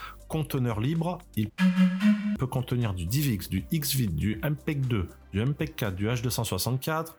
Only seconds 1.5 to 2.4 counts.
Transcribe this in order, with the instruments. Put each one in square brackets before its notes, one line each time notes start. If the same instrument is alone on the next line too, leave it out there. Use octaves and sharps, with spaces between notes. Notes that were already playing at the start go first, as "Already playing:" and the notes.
[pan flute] F#3
F#3
G#3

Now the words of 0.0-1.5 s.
conteneur libre, il